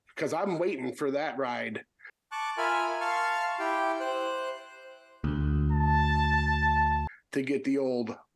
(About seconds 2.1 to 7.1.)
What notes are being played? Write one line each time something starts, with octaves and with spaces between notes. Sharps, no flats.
A5 C#6 D6 F#6
F4 A#4 E5 G#5 B5 F6
F5 A5 C6 C#6 F6
E4 G4 G5
C5 F#6
D2
A5